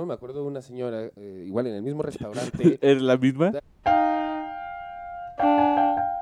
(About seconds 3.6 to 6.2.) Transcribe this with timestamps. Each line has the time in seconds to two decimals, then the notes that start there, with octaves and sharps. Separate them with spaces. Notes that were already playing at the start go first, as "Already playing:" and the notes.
3.86 D#4 F5 G5
5.39 D4 F5 G5
5.58 F#5 G#5
5.77 F5 G5
5.97 F5 G5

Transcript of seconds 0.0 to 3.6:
Me acuerdo de una señora, eh, igual en el mismo restaurante, ¿Es la misma?